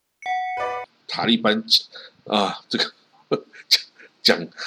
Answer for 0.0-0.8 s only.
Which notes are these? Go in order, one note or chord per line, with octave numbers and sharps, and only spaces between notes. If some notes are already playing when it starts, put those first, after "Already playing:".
F#5 C#7
B4 D5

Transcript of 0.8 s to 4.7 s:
塔利班啊，这个讲讲